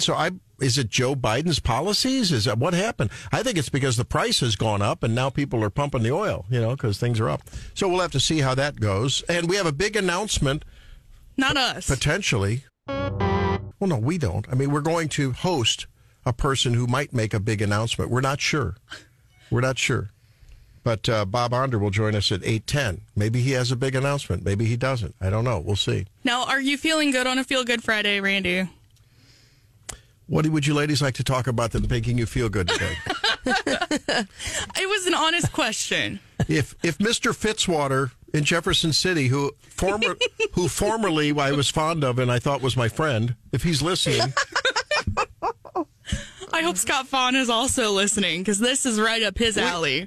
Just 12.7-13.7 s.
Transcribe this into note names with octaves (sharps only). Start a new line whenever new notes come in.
B1 G2 C#4
F2 G3 B5